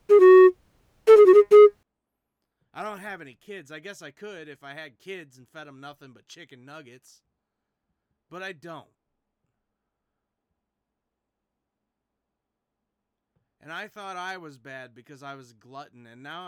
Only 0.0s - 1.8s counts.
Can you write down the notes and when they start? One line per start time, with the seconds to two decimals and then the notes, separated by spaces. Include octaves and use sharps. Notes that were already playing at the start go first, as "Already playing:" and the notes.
0.10 G#4
0.20 F#4
1.08 A4
1.17 G#4
1.26 F#4
1.34 G#4
1.52 G#4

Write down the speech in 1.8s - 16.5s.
I don't have any kids. I guess I could if I had kids and fed them nothing but chicken nuggets. But I don't. And I thought I was bad because I was glutton. And now